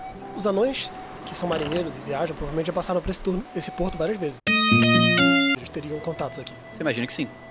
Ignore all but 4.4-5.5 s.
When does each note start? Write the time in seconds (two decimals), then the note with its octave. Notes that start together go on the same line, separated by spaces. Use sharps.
4.47 A3 D#5
4.71 A#2
4.83 D#5
4.94 F3
5.17 C#4 F5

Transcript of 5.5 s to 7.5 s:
Eles teriam contatos aqui. Você imagina que sim.